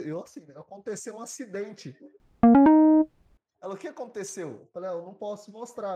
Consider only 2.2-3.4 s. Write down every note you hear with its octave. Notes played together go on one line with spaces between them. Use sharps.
A#3
C#4
D#4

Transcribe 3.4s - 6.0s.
Ela, o que aconteceu? Eu falei, ah, eu não posso mostrar.